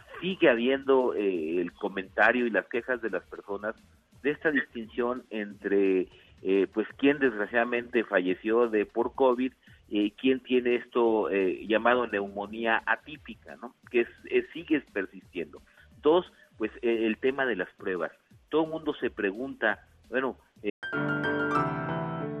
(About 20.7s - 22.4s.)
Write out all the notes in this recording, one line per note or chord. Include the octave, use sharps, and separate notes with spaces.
G6
G1 G2 D3 A3 F6
F6
G1 G2 D3 A3 G6
F6
D6
D2 C3 E3 E6
D2 C3 E3
D3 A3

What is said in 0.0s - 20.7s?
sigue habiendo eh, el comentario y las quejas de las personas de esta distinción entre, pues, quién desgraciadamente falleció de por COVID y quién tiene esto llamado neumonía atípica, ¿no? Que es, sigue persistiendo. Dos, pues, el tema de las pruebas. Todo el mundo se pregunta, bueno,